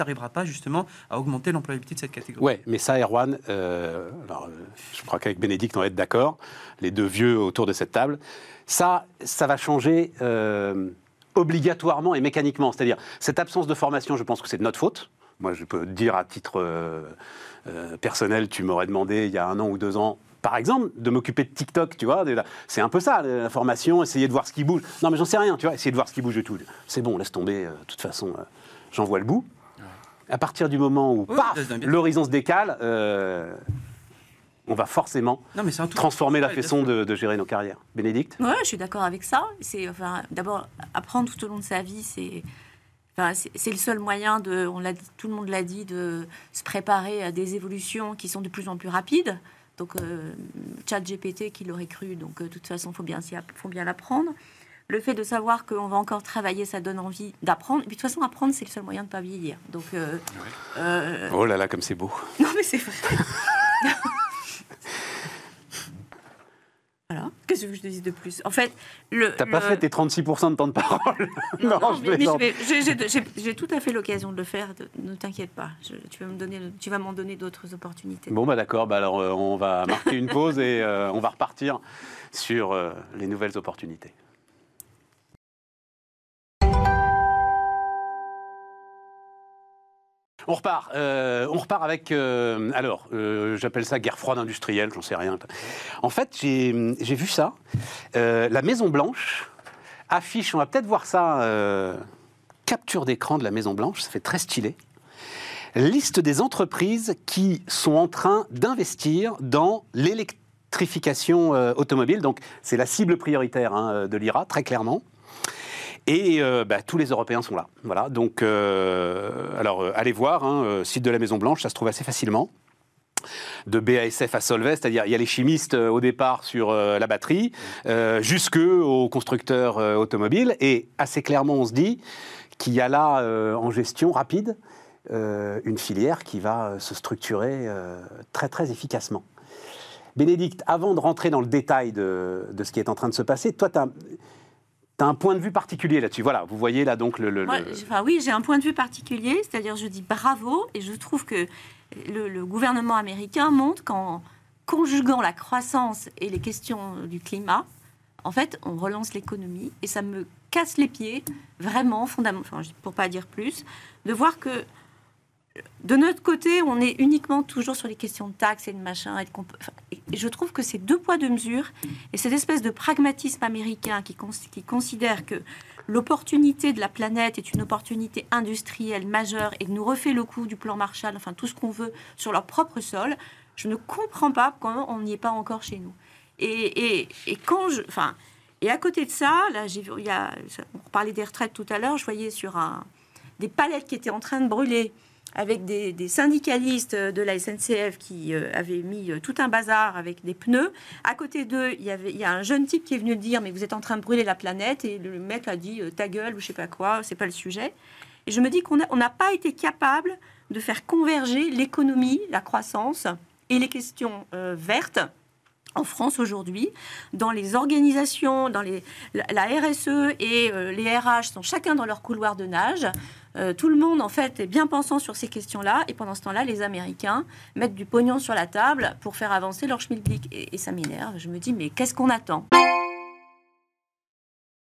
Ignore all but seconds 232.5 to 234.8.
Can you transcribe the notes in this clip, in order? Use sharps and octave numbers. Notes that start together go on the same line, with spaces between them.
C4 F4 A5 C6 C#7 D#7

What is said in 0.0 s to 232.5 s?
n'arriveras pas justement à augmenter l'employabilité de cette catégorie. Ouais, mais ça, Erwan, euh, alors, euh, je crois qu'avec Bénédicte, on va être d'accord, les deux vieux autour de cette table, ça, ça va changer euh, obligatoirement et mécaniquement. C'est-à-dire, cette absence de formation, je pense que c'est de notre faute. Moi, je peux te dire à titre euh, euh, personnel, tu m'aurais demandé il y a un an ou deux ans, par exemple, de m'occuper de TikTok, tu vois. C'est un peu ça, la formation, essayer de voir ce qui bouge. Non, mais j'en sais rien, tu vois, essayer de voir ce qui bouge et tout. C'est bon, laisse tomber, euh, de toute façon, j'en vois le bout. À partir du moment où, Oui, paf, l'horizon se décale, on va forcément Non, mais c'est un tout. transformer la façon de, de gérer nos carrières. Bénédicte? Ouais, je suis d'accord avec ça. C'est enfin, d'abord apprendre tout au long de sa vie, c'est enfin, c'est c'est le seul moyen de, on l'a dit, tout le monde l'a dit, de se préparer à des évolutions qui sont de plus en plus rapides. Donc, euh, Chat GPT, qui l'aurait cru. Donc, euh, de toute façon, faut bien, faut bien l'apprendre. Le fait de savoir qu'on va encore travailler, ça donne envie d'apprendre. Et puis, de toute façon, apprendre, c'est le seul moyen de ne pas vieillir. Donc, euh, euh, Oh là là, comme c'est beau. non, mais c'est vrai. voilà. Qu'est-ce que je te dis de plus? En fait, le. T'as pas fait tes 36% de temps de parole Non, non, je mais- j'ai- tout à fait l'occasion de le faire. de- ne t'inquiète pas. Je- tu vas me donner, tu vas m'en donner d'autres opportunités. Bon, bah d'accord, bah alors euh, on va marquer une pause et euh, on va repartir sur euh, les nouvelles opportunités. On repart. euh, on repart avec. euh, alors, euh, j'appelle ça guerre froide industrielle, j'en sais rien. En fait, j'ai vu ça. La Maison Blanche affiche, on va peut-être voir ça, capture d'écran de la Maison Blanche, ça fait très stylé. Liste des entreprises qui sont en train d'investir dans l'électrification automobile. Donc, c'est la cible prioritaire hein, de l'IRA, très clairement. Et euh, bah, tous les Européens sont là. Voilà. Donc, euh, alors, euh, allez voir, hein, site de la Maison Blanche, ça se trouve assez facilement. De BASF à Solvay, c'est-à-dire il y a les chimistes au départ sur la batterie, euh, jusque aux constructeurs automobiles. Et assez clairement, on se dit qu'il y a là, en gestion rapide, une filière qui va se structurer très très efficacement. Bénédicte, avant de rentrer dans le détail de, de ce qui est en train de se passer, toi, tu as, un point de vue particulier là-dessus. Voilà, vous voyez là donc le... le- Moi, le- j'- enfin, oui, j'ai un point de vue particulier, c'est-à-dire je dis bravo et je trouve que le, le gouvernement américain montre qu'en conjuguant la croissance et les questions du climat, en fait, on relance l'économie et ça me casse les pieds, vraiment, fondamentalement, enfin, pour pas dire plus, de voir que de notre côté, on est uniquement toujours sur les questions de taxes et de machin. Et, je trouve que c'est deux poids, deux mesures. Et cette espèce de pragmatisme américain qui, cons- qui considère que l'opportunité de la planète est une opportunité industrielle majeure et nous refait le coup du plan Marshall, enfin tout ce qu'on veut sur leur propre sol, je ne comprends pas comment on n'y est pas encore chez nous. Et, quand je. Enfin, et à côté de ça, là, il on parlait des retraites tout à l'heure, je voyais sur des palettes qui étaient en train de brûler avec des, syndicalistes de la SNCF qui euh, avaient mis euh, tout un bazar avec des pneus. À côté d'eux, il y, avait, a un jeune type qui est venu dire Mais vous êtes en train de brûler la planète. Et le mec a dit euh, Ta gueule, ou je sais pas quoi, c'est pas le sujet. Et je me dis qu'on n'a pas été capable de faire converger l'économie, la croissance et les questions vertes en France aujourd'hui, dans les organisations, dans les, la, RSE et euh, les RH sont chacun dans leur couloir de nage. Euh, tout le monde, en fait, est bien pensant sur ces questions-là. Et pendant ce temps-là, les Américains mettent du pognon sur la table pour faire avancer leur schmilblick. Et, et ça m'énerve. Je me dis, mais qu'est-ce qu'on attend?